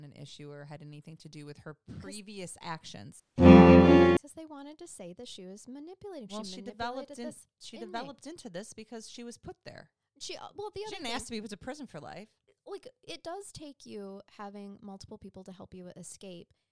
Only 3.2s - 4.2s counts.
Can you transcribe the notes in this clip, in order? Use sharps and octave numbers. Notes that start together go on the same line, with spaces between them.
F2 G3
C#4 F4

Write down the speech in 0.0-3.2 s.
an issue or had anything to do with her previous actions.